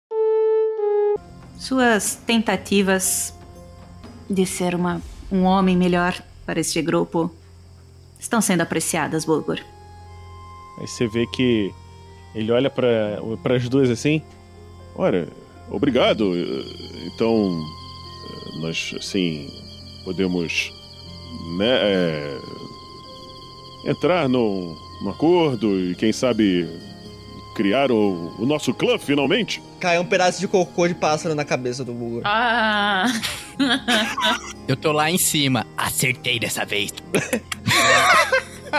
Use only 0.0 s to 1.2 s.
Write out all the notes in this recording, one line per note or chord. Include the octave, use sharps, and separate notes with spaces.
A4
G#4